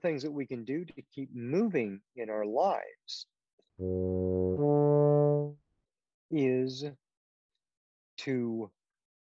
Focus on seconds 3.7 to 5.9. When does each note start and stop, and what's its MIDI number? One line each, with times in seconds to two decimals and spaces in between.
3.80 4.56 42
4.57 5.49 50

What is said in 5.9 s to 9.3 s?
is to